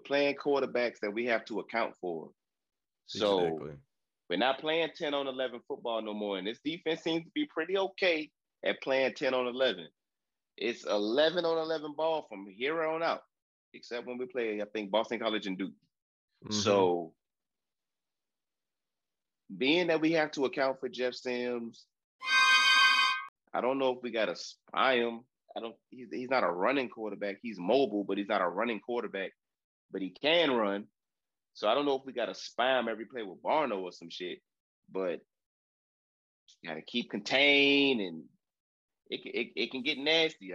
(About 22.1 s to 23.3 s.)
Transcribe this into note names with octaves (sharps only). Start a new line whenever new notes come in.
C6 C#6 D#6 G6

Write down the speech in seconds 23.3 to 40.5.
I don't know if we got to spy him. I don't. He's, he's not a running quarterback. He's mobile, but he's not a running quarterback. But he can run. So I don't know if we got to spam every play with Barno or some shit, but got to keep contained and it, it, it can get nasty